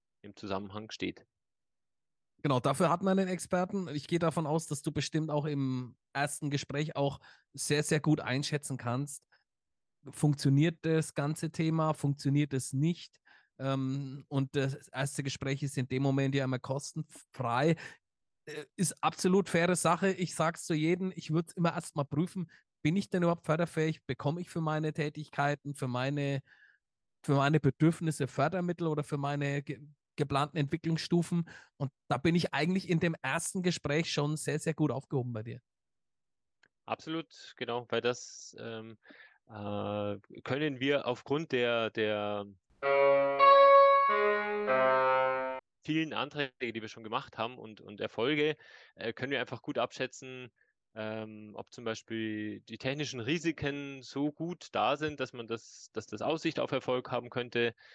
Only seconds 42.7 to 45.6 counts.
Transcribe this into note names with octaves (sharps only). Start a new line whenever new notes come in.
C#3
C#5
G#3
C3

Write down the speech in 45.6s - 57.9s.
vielen Anträge, die wir schon gemacht haben und, und Erfolge, äh, können wir einfach gut abschätzen, ähm, ob zum Beispiel die technischen Risiken so gut da sind, dass man das, dass das Aussicht auf Erfolg haben könnte